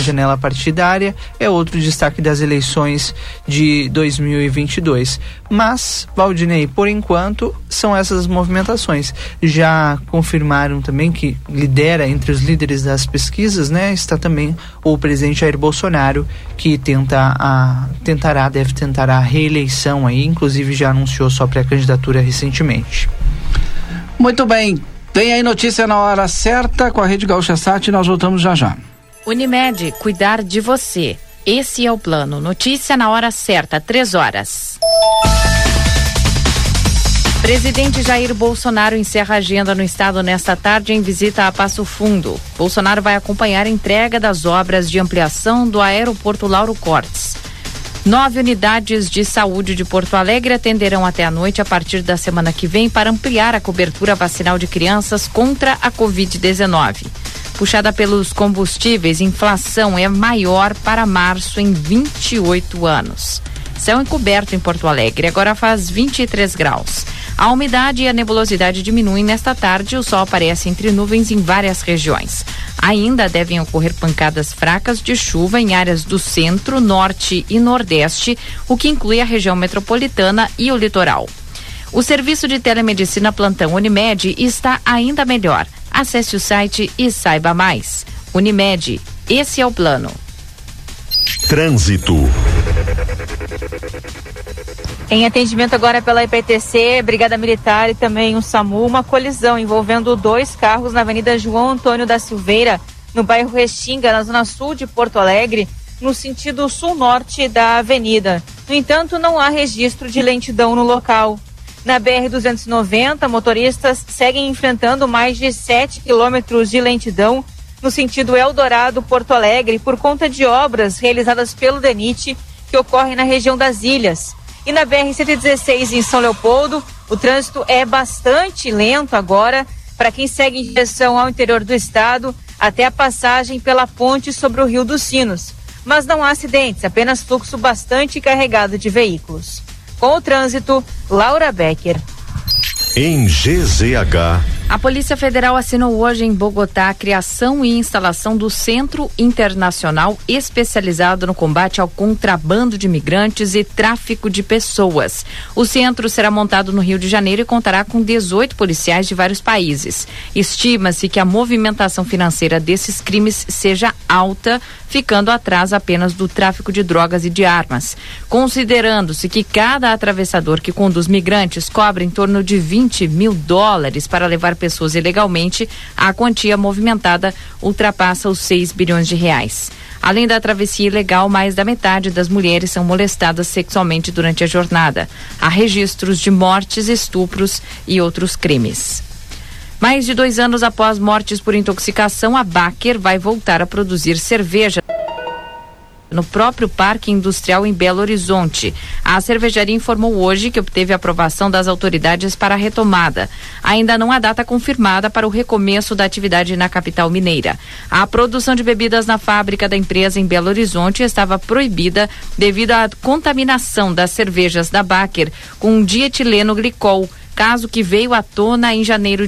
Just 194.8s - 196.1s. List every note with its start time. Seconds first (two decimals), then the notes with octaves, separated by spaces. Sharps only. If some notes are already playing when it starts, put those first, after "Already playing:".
194.89 E5
194.99 D#5
195.08 A#5
195.17 B4
195.27 A#5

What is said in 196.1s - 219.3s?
no próprio Parque Industrial em Belo Horizonte. A cervejaria informou hoje que obteve aprovação das autoridades para a retomada. Ainda não há data confirmada para o recomeço da atividade na capital mineira. A produção de bebidas na fábrica da empresa em Belo Horizonte estava proibida devido à contaminação das cervejas da Baker com dietileno glicol caso que veio à tona em janeiro